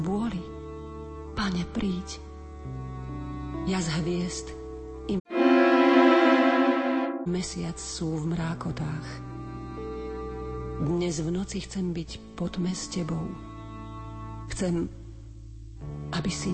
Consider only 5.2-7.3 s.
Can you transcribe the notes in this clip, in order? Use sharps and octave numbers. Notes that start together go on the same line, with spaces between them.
C4 C#4 E4 F4